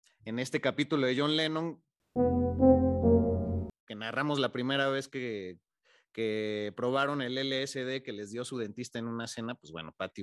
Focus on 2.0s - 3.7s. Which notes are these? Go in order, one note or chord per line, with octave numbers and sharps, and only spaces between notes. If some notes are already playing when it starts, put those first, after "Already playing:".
F1 B3
F1 C4
F#2 A#3